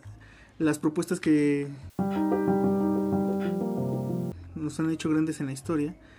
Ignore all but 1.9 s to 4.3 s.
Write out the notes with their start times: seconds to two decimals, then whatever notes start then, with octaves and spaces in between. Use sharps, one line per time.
1.99 G3
2.16 D#4
2.32 G4
2.48 G3
2.64 G3
2.80 D#4
2.96 G4
3.12 G3
3.29 G4
3.45 F3
3.61 A#3
3.77 C3
3.93 G4
4.09 F3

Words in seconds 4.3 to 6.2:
nos han hecho grandes en la historia,